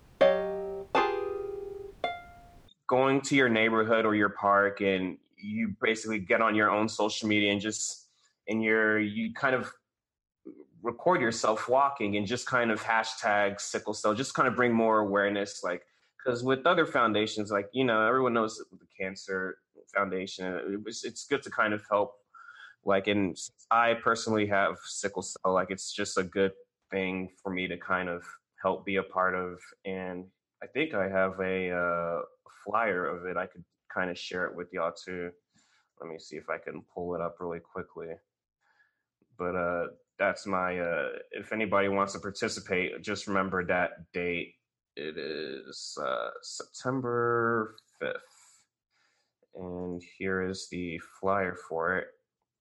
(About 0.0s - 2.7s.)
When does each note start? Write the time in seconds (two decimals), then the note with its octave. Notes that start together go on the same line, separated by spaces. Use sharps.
0.21 F#3 G4 C#5 D#5 F5
0.95 F4 G4 G#4 B4 A5
2.04 F5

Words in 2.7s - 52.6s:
going to your neighborhood or your park and you basically get on your own social media and just and you're you kind of record yourself walking and just kind of hashtag sickle cell, just kind of bring more awareness. Like, because with other foundations, like you know, everyone knows the cancer foundation. It was, it's good to kind of help. Like, and I personally have sickle cell. Like, it's just a good thing for me to kind of help be a part of. And I think I have a uh, flyer of it. I could kind of share it with y'all too. Let me see if I can pull it up really quickly. But uh, that's my. Uh, if anybody wants to participate, just remember that date. It is uh, September fifth, and here is the flyer for it.